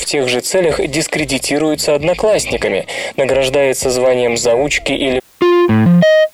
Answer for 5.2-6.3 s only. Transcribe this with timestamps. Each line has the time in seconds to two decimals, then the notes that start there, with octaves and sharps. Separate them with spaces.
5.42 F4
5.69 A2
5.86 F3
6.02 D#5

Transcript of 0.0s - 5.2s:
в тех же целях дискредитируется одноклассниками, награждается званием заучки или